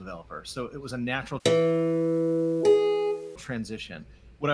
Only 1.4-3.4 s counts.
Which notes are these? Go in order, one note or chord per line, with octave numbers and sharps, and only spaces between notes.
E3
G#4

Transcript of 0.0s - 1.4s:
developer, so it was a natural